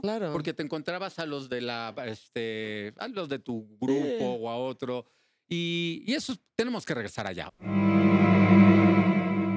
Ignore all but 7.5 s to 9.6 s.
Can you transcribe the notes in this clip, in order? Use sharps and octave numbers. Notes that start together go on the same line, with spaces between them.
G#2 D#3 F#3 G3 E4 F4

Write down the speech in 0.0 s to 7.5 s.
Claro. porque te encontrabas a los de la, este, a los de tu grupo Sí. o a otro. Y, y eso tenemos que regresar allá.